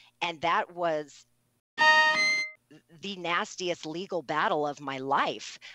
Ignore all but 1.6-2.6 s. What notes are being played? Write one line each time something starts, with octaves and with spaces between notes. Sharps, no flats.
D#5 A#5
C7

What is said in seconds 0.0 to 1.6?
And that was